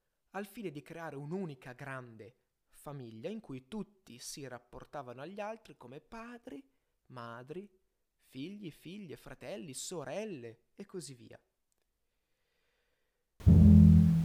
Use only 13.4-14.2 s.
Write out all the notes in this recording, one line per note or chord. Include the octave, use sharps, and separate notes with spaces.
F2 E3 G#3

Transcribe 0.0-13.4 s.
al fine di creare un'unica grande famiglia in cui tutti si rapportavano agli altri come padri, madri, figli, figlie, fratelli, sorelle e così via.